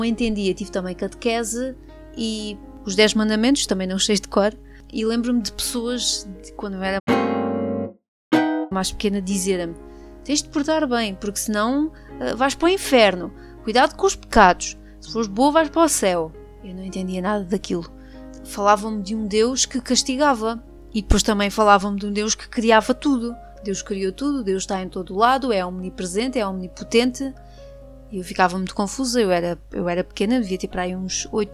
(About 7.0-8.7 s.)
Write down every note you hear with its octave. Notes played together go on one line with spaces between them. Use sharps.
G2 A3 A#3 C4 C#4 F4
D#4 B4 E5 F#5 G5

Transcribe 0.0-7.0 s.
entendia, tive também catequese e os Dez Mandamentos, também não sei de cor, e lembro-me de pessoas, de, quando eu era